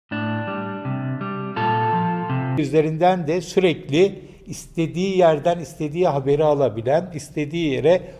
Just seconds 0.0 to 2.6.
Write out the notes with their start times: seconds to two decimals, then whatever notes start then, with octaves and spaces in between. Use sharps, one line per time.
0.11 A2 D4
0.47 G3
0.85 C3
1.21 G3
1.56 A#2 F4 A4
1.93 F3
2.29 C3